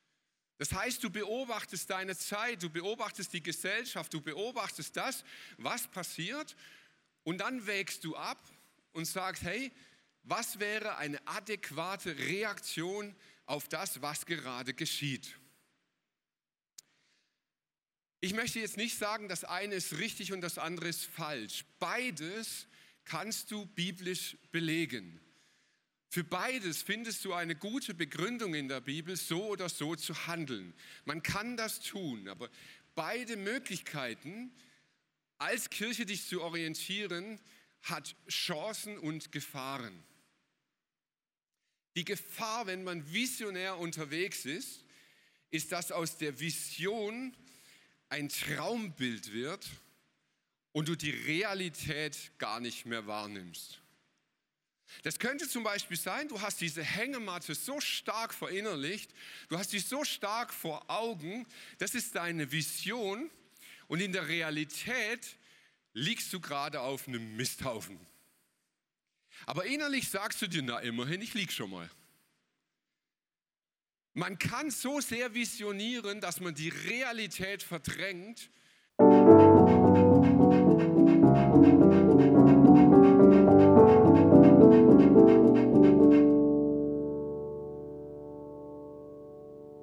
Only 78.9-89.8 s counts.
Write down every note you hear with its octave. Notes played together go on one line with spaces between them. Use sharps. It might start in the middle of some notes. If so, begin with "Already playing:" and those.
B2 G3 D4 F#4 A4
G2 D3 A3 E4
E2 B2 F#3 A3
G2 F#3 B3
E2 C#3 F#3
D3 F#3 B3
E3 A3 E4 A4
E3 G3 C#4 E4 G4
C#2 C#3 G3
F#2 D3 F#3 C#4 E4
F#2 E3 G3
C#3 G3 D4 F#4 A4
D2 C#3 G3 C#4
E2 D3 F#3
B2 G3 C#4 G4
D2 D3 G3
G2 D3 G3 D4 G4
E2 B2 A3
G2 E3 A3 C#4
C#3 E3 G3 B3 D4
E2 B2 A3 E4
D2 D3 G3 C#4
B2 A3 E4 G4
B2 A3 D4 G4
D2 D3 G3 D4 G4
D3 A3 D4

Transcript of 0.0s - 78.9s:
Das heißt, du beobachtest deine Zeit, du beobachtest die Gesellschaft, du beobachtest das, was passiert und dann wägst du ab und sagst, hey, was wäre eine adäquate Reaktion auf das, was gerade geschieht? Ich möchte jetzt nicht sagen, das eine ist richtig und das andere ist falsch. Beides kannst du biblisch belegen. Für beides findest du eine gute Begründung in der Bibel, so oder so zu handeln. Man kann das tun, aber beide Möglichkeiten, als Kirche dich zu orientieren, hat Chancen und Gefahren. Die Gefahr, wenn man visionär unterwegs ist, ist, dass aus der Vision ein Traumbild wird und du die Realität gar nicht mehr wahrnimmst. Das könnte zum Beispiel sein, du hast diese Hängematte so stark verinnerlicht, du hast sie so stark vor Augen, das ist deine Vision und in der Realität liegst du gerade auf einem Misthaufen. Aber innerlich sagst du dir, na immerhin, ich lieg schon mal. Man kann so sehr visionieren, dass man die Realität verdrängt